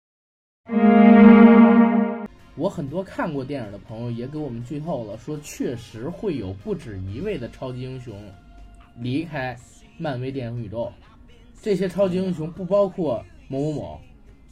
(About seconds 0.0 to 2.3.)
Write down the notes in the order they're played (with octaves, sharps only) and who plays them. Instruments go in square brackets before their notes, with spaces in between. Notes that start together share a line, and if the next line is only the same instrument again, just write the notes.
[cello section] G#3 A#3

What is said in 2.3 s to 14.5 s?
我很多看过电影的朋友也给我们剧透了，说确实会有不止一位的超级英雄离开漫威电影宇宙。这些超级英雄不包括某某某，